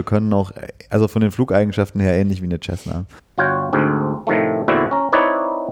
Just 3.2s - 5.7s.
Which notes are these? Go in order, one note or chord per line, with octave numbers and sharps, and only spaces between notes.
G1 F4 F#4 C#5 G5
D2 G#2 C4
A2 C3 D#3 F3 A3
E2 A#2 D3 C4 E4 F#4
C#4 A#5
C4 D#4 E4 B4 C#5 D5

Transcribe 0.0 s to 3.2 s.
können auch, also von den Flugeigenschaften her ähnlich wie eine Cessna.